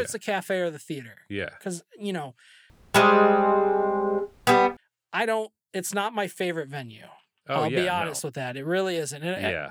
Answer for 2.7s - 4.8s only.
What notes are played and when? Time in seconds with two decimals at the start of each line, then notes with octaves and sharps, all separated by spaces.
2.94 G3 G#3 C4
4.47 G3 B3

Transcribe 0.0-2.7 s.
it's the cafe or the theater, yeah because you know,